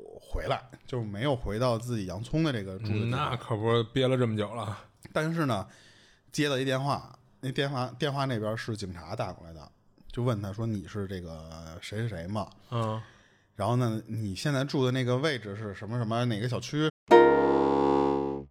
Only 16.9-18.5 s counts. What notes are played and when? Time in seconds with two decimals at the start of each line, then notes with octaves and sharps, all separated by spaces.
17.11 C#2 D#4 F4 A#4